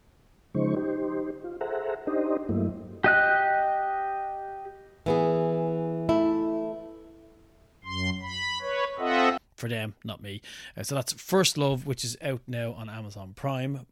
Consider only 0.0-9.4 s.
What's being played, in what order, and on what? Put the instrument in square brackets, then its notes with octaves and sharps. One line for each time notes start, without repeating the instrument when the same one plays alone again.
[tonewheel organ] C#3 F3 G#3 D#4 C5 C#6
D#4 G4 C5
F4
G#4 A4 C5 E5 F#5 A#5
D4 D#4 G4 C5 D#5
G2 F#3 A3 A#3 E4
[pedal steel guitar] G4 D#5 F#6
[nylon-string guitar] E3 B3 G#4
A3 E4
[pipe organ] F#2 C6
B5
B4 C#5
C4 F4 A4 D#5 E5 F#5